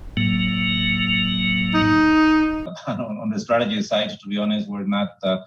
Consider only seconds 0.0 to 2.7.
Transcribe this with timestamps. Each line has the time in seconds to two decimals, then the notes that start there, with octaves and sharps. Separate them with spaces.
0.17 A2 F#3 A#3
1.74 D#4